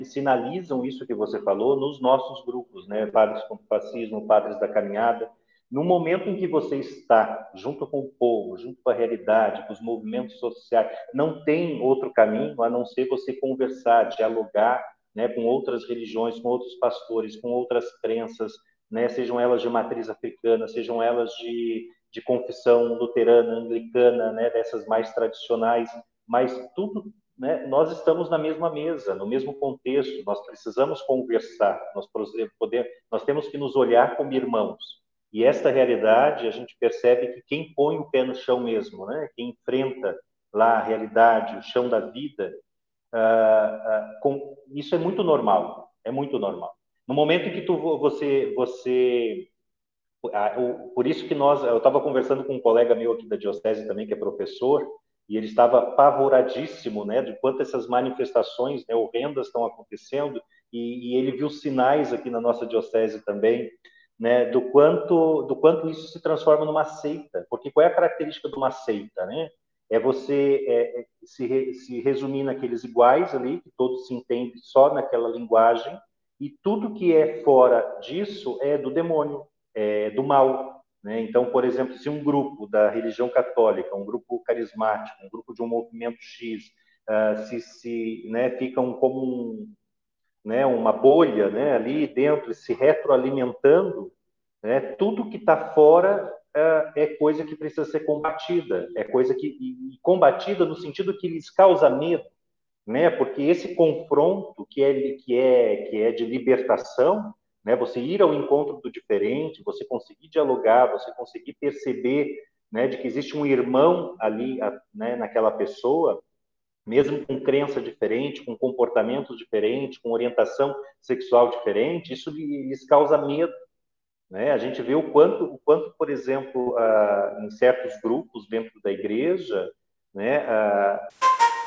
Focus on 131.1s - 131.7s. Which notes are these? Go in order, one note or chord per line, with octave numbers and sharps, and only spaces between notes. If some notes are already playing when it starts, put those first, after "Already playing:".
C6
A#5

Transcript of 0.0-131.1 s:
sinalizam isso que você falou nos nossos grupos, né, padres contra o fascismo, padres da caminhada. No momento em que você está junto com o povo, junto com a realidade, com os movimentos sociais, não tem outro caminho a não ser você conversar, dialogar, né, com outras religiões, com outros pastores, com outras crenças, né, sejam elas de matriz africana, sejam elas de, de confissão luterana, anglicana, né, dessas mais tradicionais, mas tudo, né, nós estamos na mesma mesa, no mesmo contexto, nós precisamos conversar, nós, poder, nós temos que nos olhar como irmãos. E esta realidade, a gente percebe que quem põe o pé no chão mesmo, né, quem enfrenta lá a realidade, o chão da vida, uh, uh, com, isso é muito normal, é muito normal. No momento em que tu, você, você por isso que nós, eu estava conversando com um colega meu aqui da diocese também, que é professor, e ele estava apavoradíssimo, né, de quanto essas manifestações né, horrendas estão acontecendo, e, e, ele viu sinais aqui na nossa diocese também, né, do quanto, do quanto isso se transforma numa seita, porque qual é a característica de uma seita, né? É você é, é se, re, se resumir naqueles iguais ali, que todos se entendem só naquela linguagem, e tudo que é fora disso é do demônio, é do mal. Né? Então, por exemplo, se um grupo da religião católica, um grupo carismático, um grupo de um movimento X, uh, se, se né, ficam como um, né, uma bolha né, ali dentro, se retroalimentando, né, tudo que está fora uh, é coisa que precisa ser combatida, é coisa que e, combatida no sentido que lhes causa medo, né? Porque esse confronto que é que é que é de libertação, né? Você ir ao encontro do diferente, você conseguir dialogar, você conseguir perceber, né, de que existe um irmão ali, né, naquela pessoa, mesmo com crença diferente, com comportamento diferente, com orientação sexual diferente, isso lhes causa medo. Né? A gente vê o quanto, o quanto por exemplo, uh, em certos grupos dentro da igreja, né, uh,